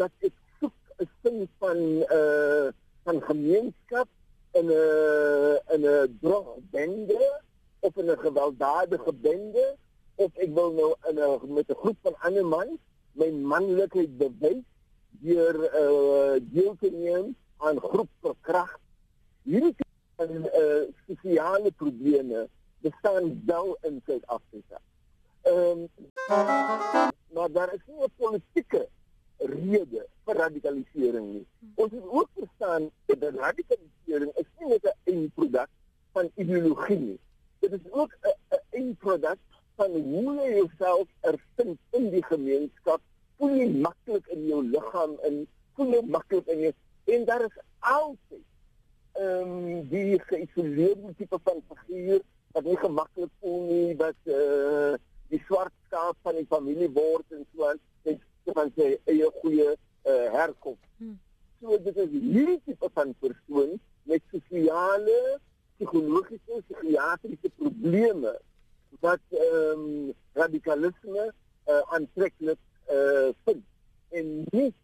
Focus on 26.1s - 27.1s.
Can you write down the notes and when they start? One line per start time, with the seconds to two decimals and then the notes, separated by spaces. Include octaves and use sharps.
26.17 C5
26.29 G3 G#3
26.48 C#4 E5
26.68 A3
26.80 G#4
26.93 C4 D4 E4